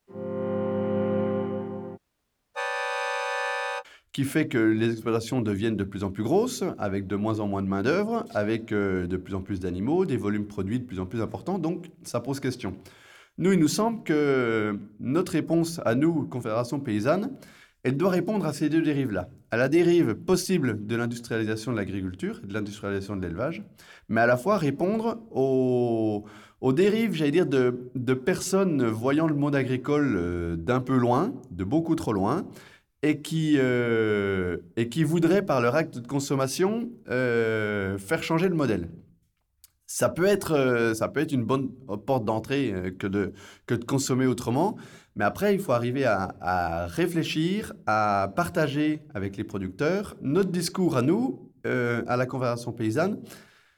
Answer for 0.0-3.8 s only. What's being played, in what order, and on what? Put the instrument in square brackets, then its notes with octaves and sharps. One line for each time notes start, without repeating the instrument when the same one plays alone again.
[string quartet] G#2 C3 F3
[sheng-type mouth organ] B4 C#5 D5 G5 A5 D#6